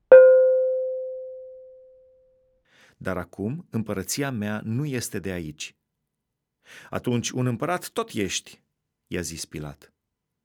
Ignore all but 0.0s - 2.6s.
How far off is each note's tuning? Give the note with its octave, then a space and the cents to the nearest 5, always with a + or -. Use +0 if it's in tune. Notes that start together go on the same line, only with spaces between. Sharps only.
C5 -20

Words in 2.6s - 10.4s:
Dar acum împărăția mea nu este de aici. Atunci un împărat tot ești, i-a zis Pilat.